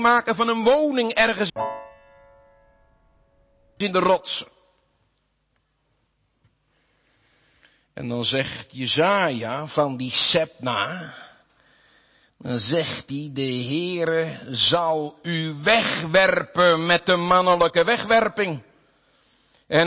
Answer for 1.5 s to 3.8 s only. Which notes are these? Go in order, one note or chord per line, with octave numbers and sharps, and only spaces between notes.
C#5 E5 F5 A5 B5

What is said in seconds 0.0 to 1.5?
maken van een woning ergens